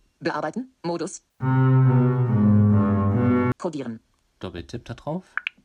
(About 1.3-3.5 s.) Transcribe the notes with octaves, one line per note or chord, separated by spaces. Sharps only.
C3
B2
G#2
G2
B2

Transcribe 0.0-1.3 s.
Bearbeiten. Modus.